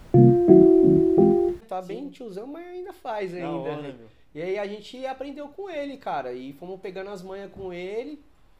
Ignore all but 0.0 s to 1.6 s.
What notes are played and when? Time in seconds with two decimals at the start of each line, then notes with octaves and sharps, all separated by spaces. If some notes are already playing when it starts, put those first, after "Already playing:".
0.14 C3 D#3 G3 A#3 C#4 F4
0.48 D#3 F#3 A3 C#4 E4 F#4
0.83 D#3 F#3 A3 C#4
1.17 E3 G#3 C4 F4 G4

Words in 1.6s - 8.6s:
Tá bem tiozão, mas ainda faz Da ainda. hora, né? E aí a gente aprendeu com ele, cara. E fomos pegando as manhas com ele.